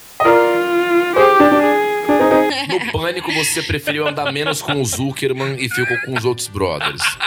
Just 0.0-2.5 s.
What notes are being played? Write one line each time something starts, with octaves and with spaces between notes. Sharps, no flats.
D#5
F4 A#4 D5
G4 G#4 C5
D4
D4
G#4
D4 G#4
C4 D#4
C4 D#4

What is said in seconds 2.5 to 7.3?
no pânico você preferiu andar menos com o Zuckerman e ficou com os outros brothers,